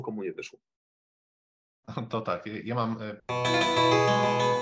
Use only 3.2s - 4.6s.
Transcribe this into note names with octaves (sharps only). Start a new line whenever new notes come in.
B2
B3 E4
F4
B3 E4
B2 E4
B2 G#4
G#3
B2
B3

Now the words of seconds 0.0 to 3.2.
komu nie wyszło. To tak, ja mam